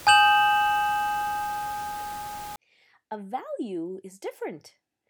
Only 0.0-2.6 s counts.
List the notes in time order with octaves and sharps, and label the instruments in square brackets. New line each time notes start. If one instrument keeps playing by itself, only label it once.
[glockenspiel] G#5 D#6 G6 E7 F#7